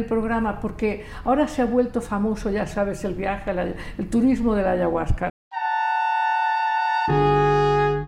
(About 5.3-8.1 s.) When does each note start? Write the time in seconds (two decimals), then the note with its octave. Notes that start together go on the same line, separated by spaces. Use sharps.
5.53 F#5 A5 A#5
7.08 G1 D3 F#4 G#4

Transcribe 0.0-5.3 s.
el programa porque ahora se ha vuelto famoso, ya sabes, el viaje, el turismo de la ayahuasca,